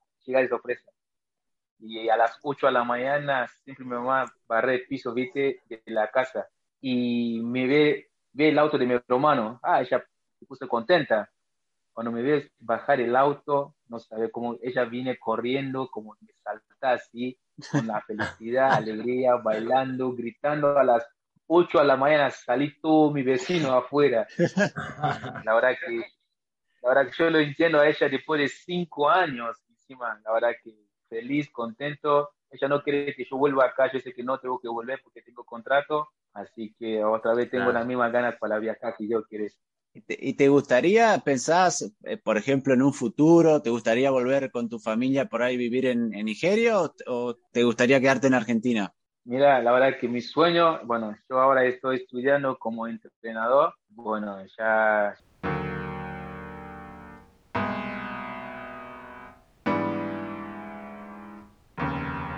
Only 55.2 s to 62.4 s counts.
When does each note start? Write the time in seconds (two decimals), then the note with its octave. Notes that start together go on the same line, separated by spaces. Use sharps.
55.43 D#2 D3 F#3 A#3
57.55 C2 B2 G#3
59.66 G#2 E3 G3 B3 D4
61.78 F1 D#2 C#3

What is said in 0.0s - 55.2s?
llegar de sorpresa. Y a las 8 de la mañana, siempre mi mamá barre el piso, viste, de la casa. Y me ve, ve el auto de mi hermano. Ah, ella se puso contenta. Cuando me ve bajar el auto, no sabe cómo, ella viene corriendo, como me salta así, con la felicidad, alegría, bailando, gritando a las 8 de la mañana, salí todo mi vecino afuera. La verdad que, la verdad que yo lo entiendo a ella después de 5 años, encima, la verdad que feliz, contento.Ella no quiere que yo vuelva acá, yo sé que no tengo que volver porque tengo contrato, así que otra vez tengo las mismas ganas para viajar si yo quieres. ¿Y te, gustaría, pensás, eh, por ejemplo, en un futuro, te gustaría volver con tu familia por ahí vivir en, Nigeria o, te gustaría quedarte en Argentina? Mira, la verdad que mi sueño, bueno, yo ahora estoy estudiando como entrenador, bueno, ya,